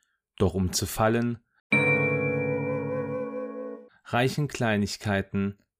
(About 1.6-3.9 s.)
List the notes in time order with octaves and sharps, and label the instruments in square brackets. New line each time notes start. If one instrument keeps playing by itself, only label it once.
[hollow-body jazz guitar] C#2 G#2 D3 [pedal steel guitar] A3 C#4 A#4 [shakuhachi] B4 [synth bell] D7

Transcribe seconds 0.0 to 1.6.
Doch um zu fallen,